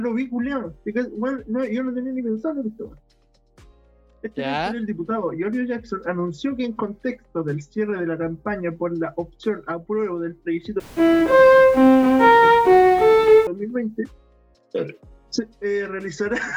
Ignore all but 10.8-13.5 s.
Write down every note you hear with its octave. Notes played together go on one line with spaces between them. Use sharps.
E4
C5
C4
A#4
F#4
A4